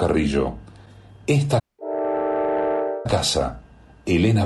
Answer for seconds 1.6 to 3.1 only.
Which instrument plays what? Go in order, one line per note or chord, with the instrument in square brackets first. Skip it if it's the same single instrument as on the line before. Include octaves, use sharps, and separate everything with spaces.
[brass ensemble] D#4 G4 A4 A#4 D5 E5